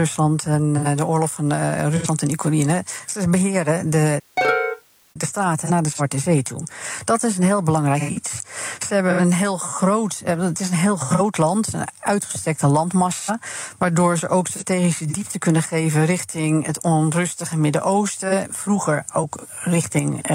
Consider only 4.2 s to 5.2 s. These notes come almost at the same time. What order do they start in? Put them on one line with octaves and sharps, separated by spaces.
F#5 C5 A4 A#4